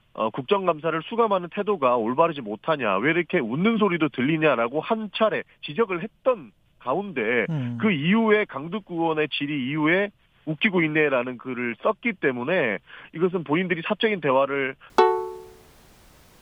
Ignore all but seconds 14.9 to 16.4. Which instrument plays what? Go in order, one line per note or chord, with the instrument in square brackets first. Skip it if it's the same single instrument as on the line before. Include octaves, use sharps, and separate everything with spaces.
[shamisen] F#4 A4